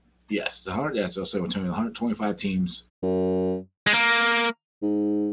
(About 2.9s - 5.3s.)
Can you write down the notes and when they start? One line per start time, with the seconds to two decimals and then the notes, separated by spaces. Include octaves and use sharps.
3.03 F#2
3.87 G#3
3.94 A#3
4.83 G#2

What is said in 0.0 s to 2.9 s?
Yes, the hundred. That's what I was saying. with Tony, 125 teams,